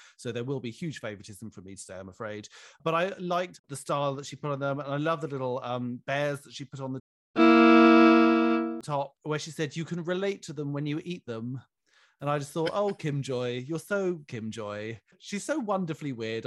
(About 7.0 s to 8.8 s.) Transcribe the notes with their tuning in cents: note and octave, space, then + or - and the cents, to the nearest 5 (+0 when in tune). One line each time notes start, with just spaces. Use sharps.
A#3 +0 E4 +0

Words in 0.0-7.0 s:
So there will be huge favoritism from me today, I'm afraid. But I liked the style that she put on them, and I love the little um, bears that she put on the